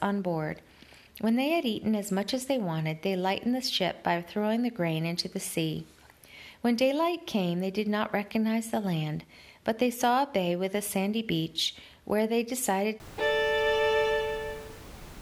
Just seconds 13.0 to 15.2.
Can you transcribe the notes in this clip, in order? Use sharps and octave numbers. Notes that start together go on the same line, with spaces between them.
A4 D5